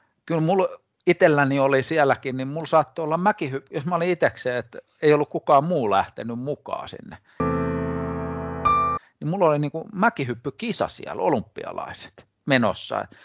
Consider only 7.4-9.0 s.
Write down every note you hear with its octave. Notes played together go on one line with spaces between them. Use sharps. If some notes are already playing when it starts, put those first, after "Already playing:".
Already playing: E2 C3 A3 C4 D6
D6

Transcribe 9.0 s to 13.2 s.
niin mulla oli niin mäkihyppykisa siellä, olympialaiset menossa.